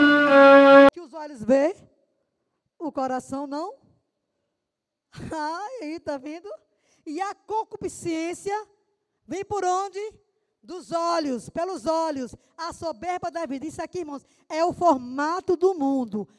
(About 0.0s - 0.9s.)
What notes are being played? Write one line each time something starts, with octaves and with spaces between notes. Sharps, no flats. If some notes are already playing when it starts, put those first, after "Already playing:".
Already playing: D4
C#4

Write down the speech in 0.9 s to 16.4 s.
que os olhos vê, o coração não. Ah, aí, tá vendo? E a concupiscência vem por onde? Dos olhos, pelos olhos. A soberba da vida. Isso aqui, irmãos, é o formato do mundo.